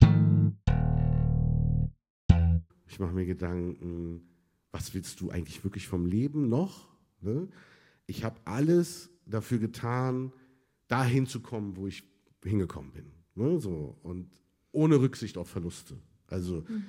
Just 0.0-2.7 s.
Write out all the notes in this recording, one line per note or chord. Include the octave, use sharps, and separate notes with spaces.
G#2 D#3 F3 A3
D#1
E2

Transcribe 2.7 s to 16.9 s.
Ich mache mir Gedanken, was willst du eigentlich wirklich vom Leben noch? Ne? Ich habe alles dafür getan, dahin zu kommen, wo ich hingekommen bin. Ne? So, und ohne Rücksicht auf Verluste. Also